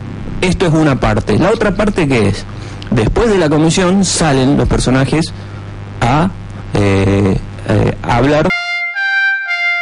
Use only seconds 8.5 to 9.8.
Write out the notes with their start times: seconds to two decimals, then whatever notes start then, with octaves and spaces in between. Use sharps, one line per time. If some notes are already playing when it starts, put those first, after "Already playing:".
Already playing: F5
8.95 G5
9.48 F5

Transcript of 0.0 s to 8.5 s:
esto es una parte. La otra parte que es, después de la comisión salen los personajes a, eh, eh, a hablar